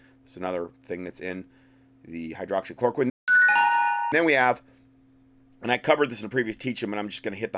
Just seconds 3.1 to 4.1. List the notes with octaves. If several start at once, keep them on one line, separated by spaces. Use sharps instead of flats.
F#6
A6
A#6
G#5
A#5